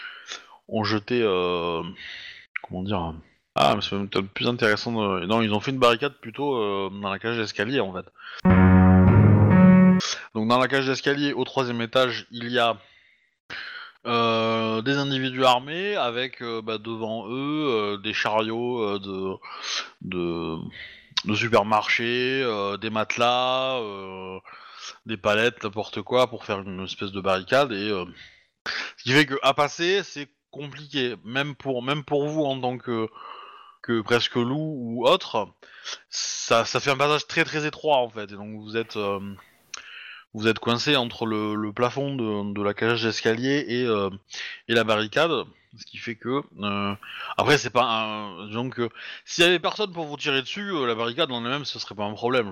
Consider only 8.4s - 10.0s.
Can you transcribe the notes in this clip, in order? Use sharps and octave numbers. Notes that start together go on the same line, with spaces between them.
F#2 F#3
G#2 D3
F#3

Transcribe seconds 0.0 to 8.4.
ont jeté, euh, comment dire, Ah, mais c'est peut-être plus intéressant. De... Non, ils ont fait une barricade plutôt dans la cage d'escalier en fait.